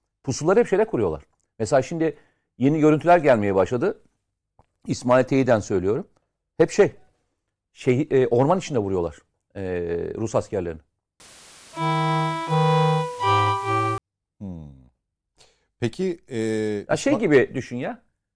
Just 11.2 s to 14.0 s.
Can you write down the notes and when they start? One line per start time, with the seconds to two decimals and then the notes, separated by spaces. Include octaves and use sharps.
11.76 D#3 E4
12.49 D#3 B4
13.20 G#2 G4 B5
13.63 A2 G4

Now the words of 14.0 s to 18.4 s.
Hmm. Peki e, Ya şey gibi düşün ya.